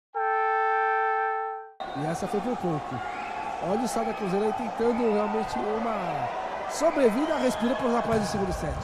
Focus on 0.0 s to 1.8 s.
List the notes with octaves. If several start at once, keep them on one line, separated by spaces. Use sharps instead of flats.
A4 G5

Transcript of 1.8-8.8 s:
E essa foi por pouco. Olha o Sada Cruzeiro aí tentando realmente uma sobrevida, respira para os rapazes do segundo set.